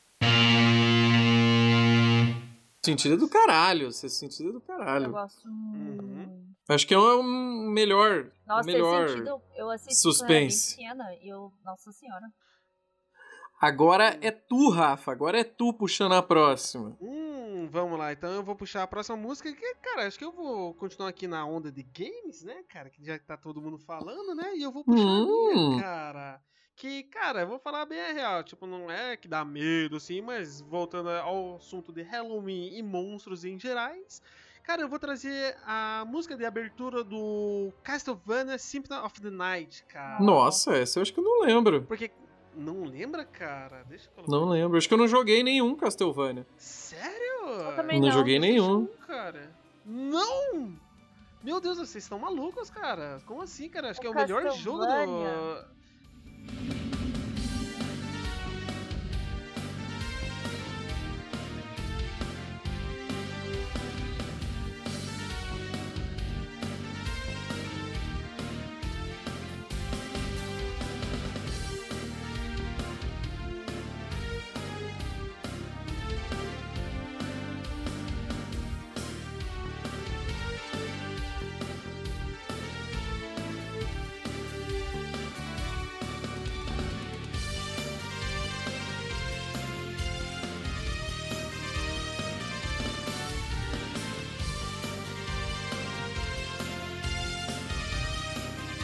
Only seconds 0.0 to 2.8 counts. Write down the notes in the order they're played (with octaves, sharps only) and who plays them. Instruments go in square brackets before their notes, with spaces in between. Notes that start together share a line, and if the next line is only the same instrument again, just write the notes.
[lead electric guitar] A#2 F4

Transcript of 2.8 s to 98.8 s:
Sentido é do caralho, Sexto Sentido é do Eu caralho. gosto Uhum. Acho que é um melhor, Nossa, melhor... sentido eu assisti suspense. quando eu era e. Nossa senhora. Agora é tu, Rafa. Agora é tu puxando a próxima. Hum, vamos lá. Então eu vou puxar a próxima música. Que, cara, acho que eu vou continuar aqui na onda de games, né, cara? Que já tá todo mundo falando, né? E eu vou puxar a Hum. minha, cara. Que, cara, eu vou falar bem a real. Tipo, não é que dá medo, assim, mas voltando ao assunto de Halloween e monstros em gerais. Cara, eu vou trazer a música de abertura do Castlevania Symphony of the Night, cara. Nossa, essa eu acho que eu não lembro. Porque. Não lembra, cara? Deixa eu colocar. Não lembro. Acho que eu não joguei nenhum Castlevania. Sério? Eu também Não não. joguei nenhum. Cara. Não! Meu Deus, vocês estão malucos, cara. Como assim, cara? Acho O que é o melhor jogo do.